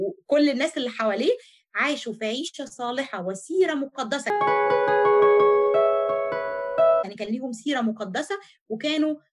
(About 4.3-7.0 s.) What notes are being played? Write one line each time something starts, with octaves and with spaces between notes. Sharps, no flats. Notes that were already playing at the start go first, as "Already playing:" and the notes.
Already playing: G#4
C#5
B4
B4
G#4
C#5
C#5
C#5
E5
C#5
B4
E5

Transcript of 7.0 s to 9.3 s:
يعني كان ليهم سيرة مقدسة وكانوا